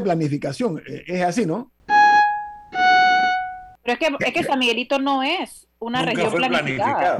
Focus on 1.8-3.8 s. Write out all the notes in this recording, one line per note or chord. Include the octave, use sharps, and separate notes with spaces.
G#5
F#5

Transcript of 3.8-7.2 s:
Pero es que, es que San Miguelito no es una región planificada.